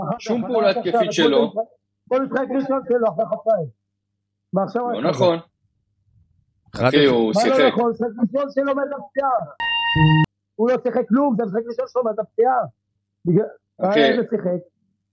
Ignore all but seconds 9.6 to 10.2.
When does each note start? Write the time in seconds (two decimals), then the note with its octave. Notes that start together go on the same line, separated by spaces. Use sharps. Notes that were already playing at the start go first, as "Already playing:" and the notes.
Already playing: A#5
9.96 D#3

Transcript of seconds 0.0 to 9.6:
שום פעולה התקפית שלו. כל משחק ראשון שלו אחרי עכשיו? לא נכון. אחי, הוא מה לא שיחק. נכון? משחק ראשון שלו מאז הפציעה.